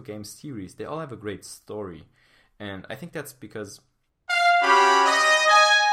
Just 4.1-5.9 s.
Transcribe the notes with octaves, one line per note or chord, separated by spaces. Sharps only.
F5
C#4 F#4 G4 B5
D#5
G#5